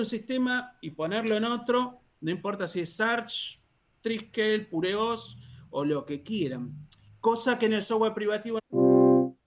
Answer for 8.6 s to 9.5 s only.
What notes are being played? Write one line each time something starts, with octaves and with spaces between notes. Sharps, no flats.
C3 G3 C4 F4